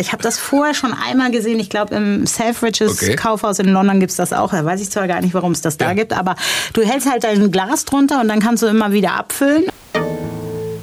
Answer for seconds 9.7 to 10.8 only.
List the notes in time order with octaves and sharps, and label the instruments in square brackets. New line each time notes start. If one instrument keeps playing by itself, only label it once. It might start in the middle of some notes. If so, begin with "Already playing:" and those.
[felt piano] E2 D#3 [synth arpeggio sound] A#3 D5 D#5 [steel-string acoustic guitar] A4
[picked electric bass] A2 E3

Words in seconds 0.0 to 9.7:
Ich habe das vorher schon einmal gesehen. Ich glaube, im Selfridges Okay. Kaufhaus in London gibt's das auch. Da weiß ich zwar gar nicht, warum es das da Ja. gibt, aber du hältst halt dein Glas drunter und dann kannst du immer wieder abfüllen.